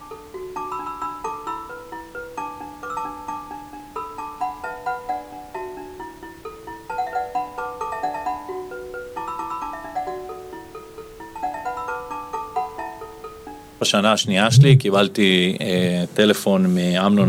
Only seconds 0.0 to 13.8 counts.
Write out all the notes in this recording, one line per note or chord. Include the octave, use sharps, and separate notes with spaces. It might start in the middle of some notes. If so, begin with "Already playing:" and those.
Already playing: D4 A5 D6
A4
F#4
D4 A5 D6
B5 E6
D4
B5 E6
D4 B5 E6
A4 A5 D6
E4 B5 E6
B4
E4
B4
D4 A5 D6
D4
B4 D6
E6
A5 D6
D4
D4 A5 D6
D4
D4
A4 B5 E6
D4 A5 D6
D4 F#5 B5
B4 E5 A5
B4 F#5 B5
D4 D5 F#5
D4
F#4 E5 A5
D4
E4
E4
A4
E4
B4 A5
F#5
E5
B4 D5 F#5
D4 F#5 B5
B4 A5 D6
A4 A5 D6
E5 A5
D4 D5 F#5
E5 A5
D4 F#5 B5
F#4
B4
B4
E4 A5 D6
B5 E6
E4 A5 D6
B5 E6
D4 A5 D6
E5
D4 E5
D5 F#5
F#4 D5 F#5
A4
E4
A4
A4
E4
A5
D4 D5 F#5
E5 A5
B4 F#5 B5
B5 E6
B4 A5 D6
D4 A5 D6
A4 A5 D6
A4 F#5 B5
E4 E5 A5
A4
A4
D4